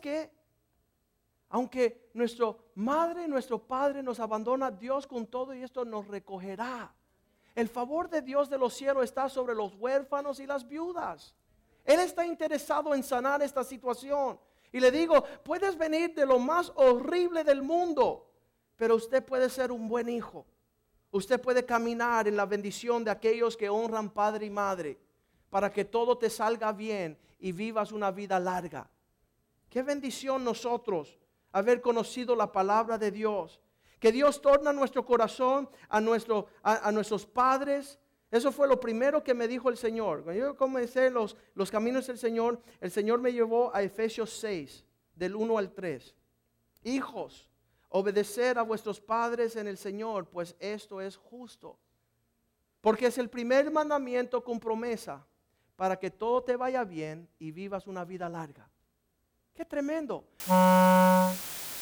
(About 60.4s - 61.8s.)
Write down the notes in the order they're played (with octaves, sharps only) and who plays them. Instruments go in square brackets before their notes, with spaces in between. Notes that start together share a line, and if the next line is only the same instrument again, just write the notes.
[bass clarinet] F#3